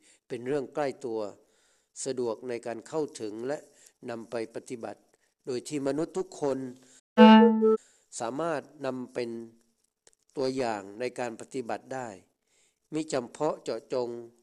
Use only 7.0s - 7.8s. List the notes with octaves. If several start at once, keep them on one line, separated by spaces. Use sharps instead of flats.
A3 B4
A#4
A4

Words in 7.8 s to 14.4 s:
สามารถนำเป็นตัวอย่างในการปฏิบัติได้มิจำเพาะเจาะจง